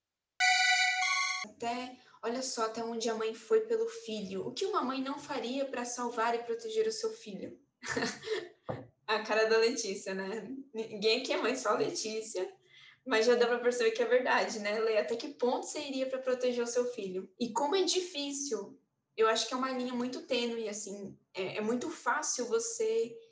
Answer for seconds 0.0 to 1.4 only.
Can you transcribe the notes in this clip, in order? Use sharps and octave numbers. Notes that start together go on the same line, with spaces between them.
F#5 B6 C#7 D7
C#6 C7